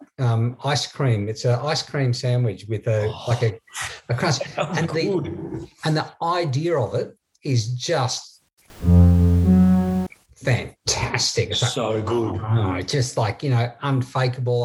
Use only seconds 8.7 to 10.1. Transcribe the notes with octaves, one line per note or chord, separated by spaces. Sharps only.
F2
F#3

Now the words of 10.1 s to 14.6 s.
fantastic. It's like, So good. oh, just like, you know, unfakeable.